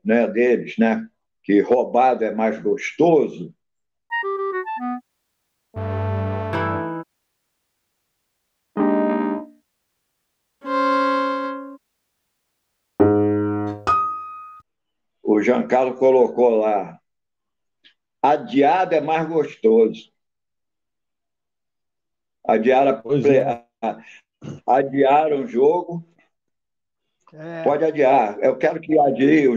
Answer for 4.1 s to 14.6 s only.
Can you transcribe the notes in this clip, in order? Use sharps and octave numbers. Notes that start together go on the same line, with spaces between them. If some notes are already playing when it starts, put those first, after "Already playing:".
A#5
G4
G4
F#4
A5
B3
G2 A3
E3 D#4 E4
G#3 A#3 D4 D#4 G4 D#5
C#4 C5
G#2
D#6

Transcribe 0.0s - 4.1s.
né, deles, né? Que roubado é mais gostoso.